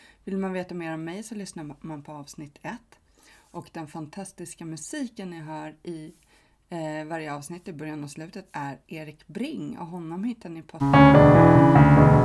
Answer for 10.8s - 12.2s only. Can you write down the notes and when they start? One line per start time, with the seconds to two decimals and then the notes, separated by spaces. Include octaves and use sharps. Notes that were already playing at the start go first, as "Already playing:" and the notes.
Already playing: C#3
10.93 D2 C#4
11.14 E1 D4
11.35 E3
11.55 C#3
11.75 D2
11.97 E1